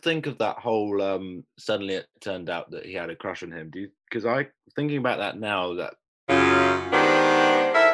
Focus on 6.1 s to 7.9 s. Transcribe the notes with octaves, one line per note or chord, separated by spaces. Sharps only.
F#2 C#3 F4
D#3 G#3 B3 D4 G4 C5
E4 A4 A#4 E5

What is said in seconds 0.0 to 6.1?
think of that whole um suddenly it turned out that he had a crush on him? Do you because I thinking about that now that